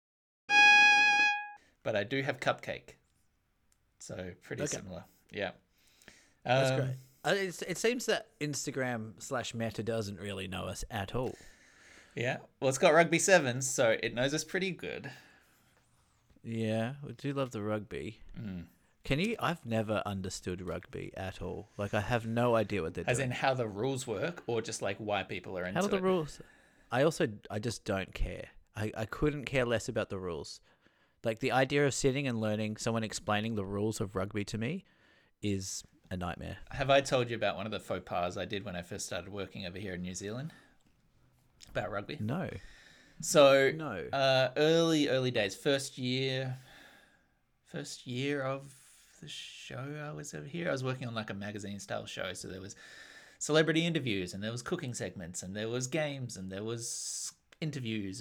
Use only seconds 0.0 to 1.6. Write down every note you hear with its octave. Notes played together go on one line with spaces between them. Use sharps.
G#5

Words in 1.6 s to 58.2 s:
but I do have Cupcake. So pretty Okay. similar. Yeah. That's Um, great. Uh, it's, it seems that Instagram slash Meta doesn't really know us at all. Yeah. Well, it's got Rugby Sevens, so it knows us pretty good. Yeah, we do love the rugby. Mm. Can you? I've never understood rugby at all. Like, I have no idea what they're As doing. in how the rules work, or just like why people are into how do the it. rules? I also, I just don't care. I, I couldn't care less about the rules. Like the idea of sitting and learning, someone explaining the rules of rugby to me, is a nightmare. Have I told you about one of the faux pas I did when I first started working over here in New Zealand about rugby? No. So No. uh, early early days, first year, first year of the show I was over here. I was working on like a magazine style show, so there was celebrity interviews and there was cooking segments and there was games and there was interviews